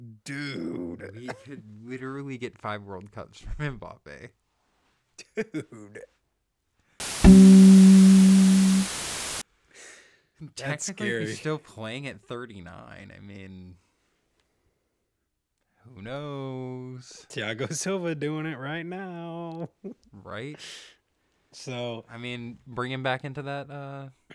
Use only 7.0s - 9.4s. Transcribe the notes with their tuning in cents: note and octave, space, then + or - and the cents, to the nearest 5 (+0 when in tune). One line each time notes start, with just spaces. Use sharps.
G3 -45 C4 +0